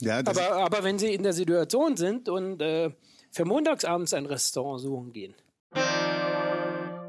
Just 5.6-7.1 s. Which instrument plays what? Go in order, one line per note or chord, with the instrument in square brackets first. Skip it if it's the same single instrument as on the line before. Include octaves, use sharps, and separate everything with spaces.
[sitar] D#3 C4 [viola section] F3 D5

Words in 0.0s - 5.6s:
Ja, aber, aber wenn sie in der Situation sind und äh, für montagsabends ein Restaurant suchen gehen,